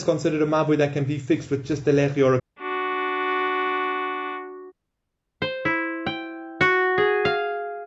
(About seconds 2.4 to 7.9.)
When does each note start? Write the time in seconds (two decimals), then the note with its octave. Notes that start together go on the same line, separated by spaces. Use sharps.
2.59 D4 F#4
5.42 C5
5.65 E4
6.06 G5
6.61 F#4
6.98 G#4
7.25 F5